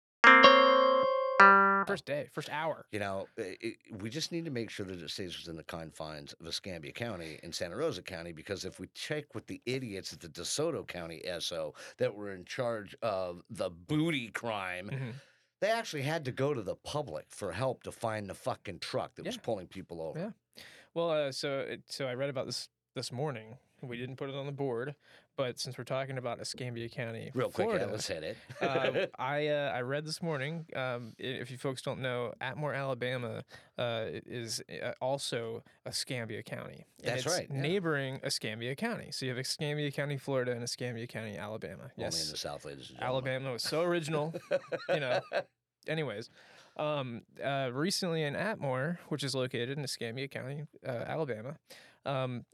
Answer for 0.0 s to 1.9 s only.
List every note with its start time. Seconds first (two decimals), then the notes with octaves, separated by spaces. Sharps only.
0.24 A#3 C4
0.44 C5 C#5
1.40 G3